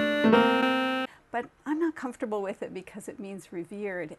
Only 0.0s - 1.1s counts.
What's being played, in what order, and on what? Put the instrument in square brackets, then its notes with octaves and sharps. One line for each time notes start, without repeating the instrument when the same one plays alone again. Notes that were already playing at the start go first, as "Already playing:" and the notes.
Already playing: [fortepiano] A3 [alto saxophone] D4
[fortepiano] A3
[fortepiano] A#3 [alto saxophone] C4
[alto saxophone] C4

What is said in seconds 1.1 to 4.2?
But I'm not comfortable with it because it means revered.